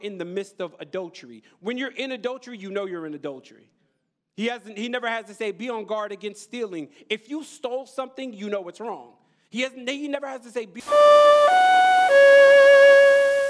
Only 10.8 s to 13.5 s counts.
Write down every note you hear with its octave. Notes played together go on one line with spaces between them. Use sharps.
D5
F#5
C#5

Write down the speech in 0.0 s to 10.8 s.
in the midst of adultery. When you're in adultery, you know you're in adultery. He, hasn't, he never has to say, be on guard against stealing. If you stole something, you know it's wrong. He, has, he never has to say, be